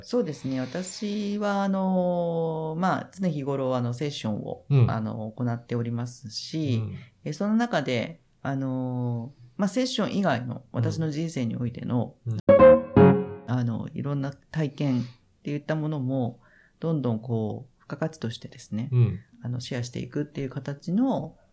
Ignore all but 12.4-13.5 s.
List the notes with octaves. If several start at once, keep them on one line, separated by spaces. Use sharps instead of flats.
C#5
D#2 C5
C#3 F#3 G#4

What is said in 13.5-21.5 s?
あの、いろんな体験っていったものも、どんどんこう、付加価値としてですね、うん。あの、シェアしていくっていう形の